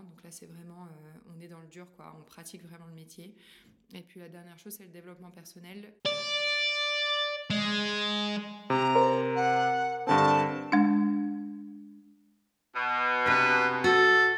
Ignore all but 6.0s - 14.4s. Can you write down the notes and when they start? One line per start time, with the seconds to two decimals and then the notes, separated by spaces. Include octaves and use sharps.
6.06 D5
7.50 G#3
8.70 C3 A#5
8.95 A#4 C5
9.36 F#5
10.07 G2 D3 C4 A5
10.72 G#3 D4
12.76 B2
13.26 C3 D4 B4
13.84 F#4 A4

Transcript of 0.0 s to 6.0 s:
Donc là, c'est vraiment, euh, on est dans le dur, quoi. On pratique vraiment le métier. Et puis la dernière chose, c'est le développement personnel.